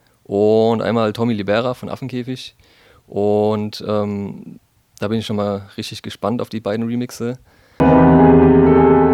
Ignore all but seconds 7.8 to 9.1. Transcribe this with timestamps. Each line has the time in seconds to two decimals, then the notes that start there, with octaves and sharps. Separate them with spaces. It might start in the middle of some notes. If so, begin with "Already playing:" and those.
Already playing: E2 C3 D#3 B4
7.95 G4
8.19 G#4
8.42 G4
8.66 A4
8.77 G#4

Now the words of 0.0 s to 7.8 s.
und einmal Tommy Libera von Affenkäfig. Und ähm, da bin ich schon mal richtig gespannt auf die beiden Remixe,